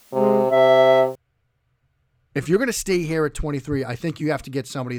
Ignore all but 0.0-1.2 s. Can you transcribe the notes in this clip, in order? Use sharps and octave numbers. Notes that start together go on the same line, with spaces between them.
C3 G#3
C3 E5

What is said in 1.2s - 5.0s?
If you're going to stay here at 23, I think you have to get somebody